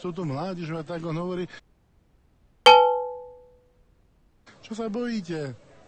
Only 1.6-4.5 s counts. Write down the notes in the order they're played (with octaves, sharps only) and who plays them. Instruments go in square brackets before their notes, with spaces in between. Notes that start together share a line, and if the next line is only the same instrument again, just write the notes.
[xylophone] B4 G#5 A5